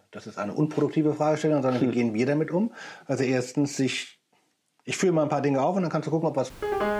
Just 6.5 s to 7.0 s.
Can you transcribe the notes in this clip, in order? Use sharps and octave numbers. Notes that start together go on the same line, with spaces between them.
G#4
G4
G#3 G#4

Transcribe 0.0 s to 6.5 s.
das ist eine unproduktive Fragestellung, sondern hm. wie gehen wir damit um? Also erstens sich, ich führe mal ein paar Dinge auf und dann kannst du gucken, ob was